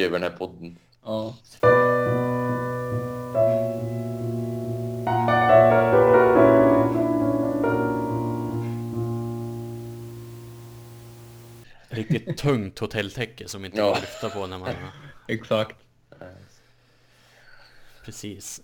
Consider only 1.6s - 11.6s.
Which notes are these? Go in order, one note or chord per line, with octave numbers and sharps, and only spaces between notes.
B2 B4 D5
B2
B2
B2
A#2 C#5 E5
A#2
A#2
A#2
A#2 F#5 A#5
D5 F#5
F#5
A#2 C#5 E5
A#4 C#5
A#2 G4 B4
B4
F#4 A#4
A#2 C#4 E4
D4
A#2 D4
E4
D4
A#2 C#4
D4
A#2 F#4 A#4
A#2
A#2
A#2